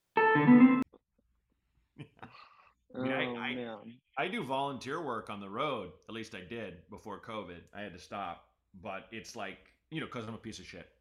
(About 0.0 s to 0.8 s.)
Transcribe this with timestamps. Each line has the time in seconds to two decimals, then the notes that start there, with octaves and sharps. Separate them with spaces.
0.17 A4
0.35 D3
0.47 B3
0.60 C4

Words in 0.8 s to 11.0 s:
yeah. I, mean, oh, I. I, I do volunteer work on the road. At least I did before COVID. I had to stop, but it's like you know, because I'm a piece of shit.